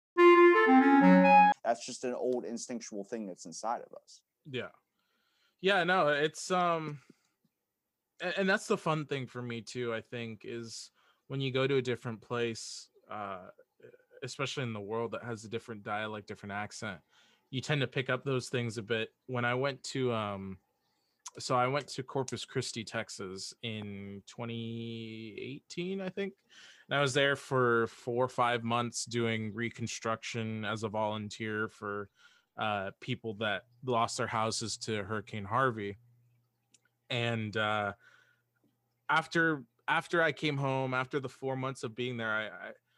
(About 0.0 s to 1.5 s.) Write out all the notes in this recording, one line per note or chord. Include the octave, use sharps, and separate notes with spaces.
F4
F4
A4
C4
C#4
F#3
G#5